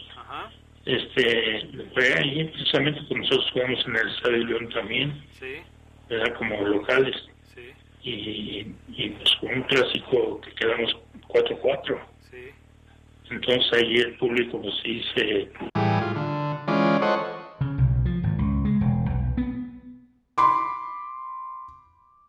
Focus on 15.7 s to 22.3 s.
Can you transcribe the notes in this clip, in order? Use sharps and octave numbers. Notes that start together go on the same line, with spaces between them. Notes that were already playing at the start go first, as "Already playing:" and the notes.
A2 E3 G3 G#4
F4
D3
E3 G#3 C#4 F4 D5
A4 C5 C#5 D#5 F#5
C#3
B1
F3
G#1
C#2
G#3
E1
B1
B3
B5 C6 D6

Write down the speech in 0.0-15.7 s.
Ajá. Este, fue ahí precisamente que nosotros jugamos en el Estadio León también. Sí. Era como locales. Sí. Y, y pues fue un clásico que quedamos 4-4. Sí. Entonces ahí el público pues sí se,